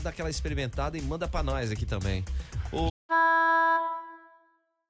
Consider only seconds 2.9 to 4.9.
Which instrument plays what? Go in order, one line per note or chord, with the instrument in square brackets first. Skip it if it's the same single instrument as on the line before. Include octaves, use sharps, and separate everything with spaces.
[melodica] E4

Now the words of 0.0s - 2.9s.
dar aquela experimentada e manda pra nós aqui também. O-